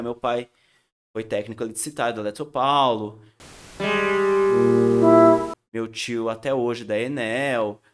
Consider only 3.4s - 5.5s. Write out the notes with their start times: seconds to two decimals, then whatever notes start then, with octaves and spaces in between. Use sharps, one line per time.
3.80 G3 G#3
4.51 A#2
4.99 E4